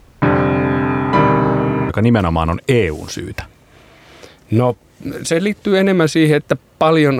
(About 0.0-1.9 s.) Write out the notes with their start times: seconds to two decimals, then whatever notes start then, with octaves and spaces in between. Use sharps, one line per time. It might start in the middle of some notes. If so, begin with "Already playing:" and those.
0.22 F1 F2 D3 G3 C4
1.13 E1 D2 C3 D#3 G3 B5